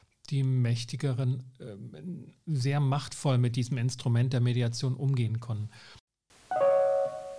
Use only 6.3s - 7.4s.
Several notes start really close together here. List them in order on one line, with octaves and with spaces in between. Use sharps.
F#5 D#5 C#5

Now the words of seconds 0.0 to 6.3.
die Mächtigeren äh, sehr machtvoll mit diesem Instrument der Mediation umgehen konnten.